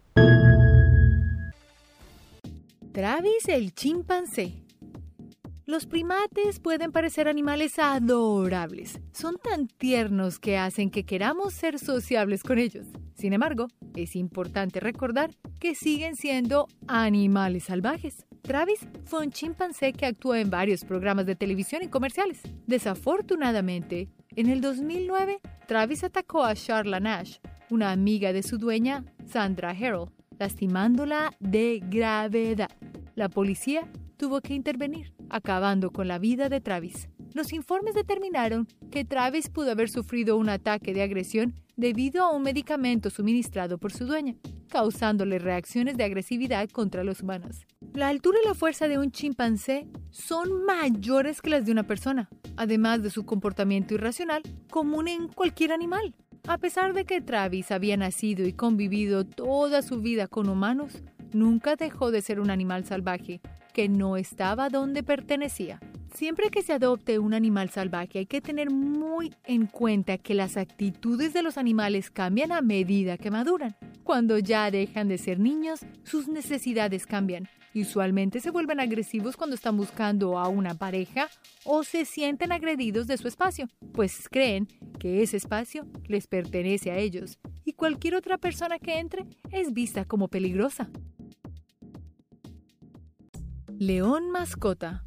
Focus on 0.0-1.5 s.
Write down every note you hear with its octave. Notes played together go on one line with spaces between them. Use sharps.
B1 E2 A#2 A3 G#6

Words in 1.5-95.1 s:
Travis el chimpancé. Los primates pueden parecer animales adorables. Son tan tiernos que hacen que queramos ser sociables con ellos. Sin embargo, es importante recordar que siguen siendo animales salvajes. Travis fue un chimpancé que actuó en varios programas de televisión y comerciales. Desafortunadamente, en el 2009, Travis atacó a Charla Nash, una amiga de su dueña, Sandra Harrell, lastimándola de gravedad. La policía tuvo que intervenir, acabando con la vida de Travis. Los informes determinaron que Travis pudo haber sufrido un ataque de agresión debido a un medicamento suministrado por su dueña, causándole reacciones de agresividad contra los humanos. La altura y la fuerza de un chimpancé son mayores que las de una persona, además de su comportamiento irracional común en cualquier animal. A pesar de que Travis había nacido y convivido toda su vida con humanos, nunca dejó de ser un animal salvaje que no estaba donde pertenecía. Siempre que se adopte un animal salvaje hay que tener muy en cuenta que las actitudes de los animales cambian a medida que maduran. Cuando ya dejan de ser niños, sus necesidades cambian. Usualmente se vuelven agresivos cuando están buscando a una pareja o se sienten agredidos de su espacio, pues creen que ese espacio les pertenece a ellos y cualquier otra persona que entre es vista como peligrosa. León mascota.